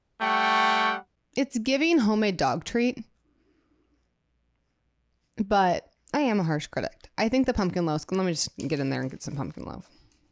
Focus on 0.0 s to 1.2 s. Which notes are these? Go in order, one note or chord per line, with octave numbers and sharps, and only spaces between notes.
G3 A3 F#5 G5 C#6